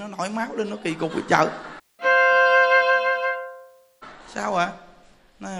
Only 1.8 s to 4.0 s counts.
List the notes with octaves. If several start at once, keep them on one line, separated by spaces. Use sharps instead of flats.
C5 F5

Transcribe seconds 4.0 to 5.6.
sao ạ? À? nói